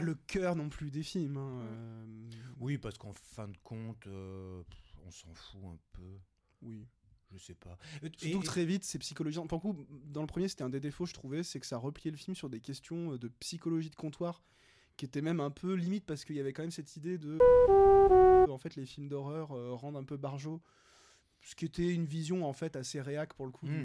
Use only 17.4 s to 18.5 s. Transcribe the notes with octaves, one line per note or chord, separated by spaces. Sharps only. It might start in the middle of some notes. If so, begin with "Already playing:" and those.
Already playing: B4
G4
F#4